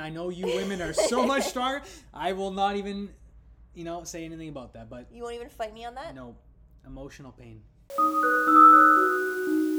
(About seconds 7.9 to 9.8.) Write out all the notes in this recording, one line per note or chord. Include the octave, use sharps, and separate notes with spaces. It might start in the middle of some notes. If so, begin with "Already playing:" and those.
Already playing: C#5
D#4 D#6
B4 F#6
D#4 E6
D#6
E6
C#5 F#6
F#4
F#4
D#4